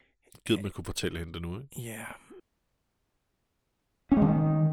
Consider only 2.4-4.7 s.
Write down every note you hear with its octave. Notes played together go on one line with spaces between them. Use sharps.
C#4
G#3
D#3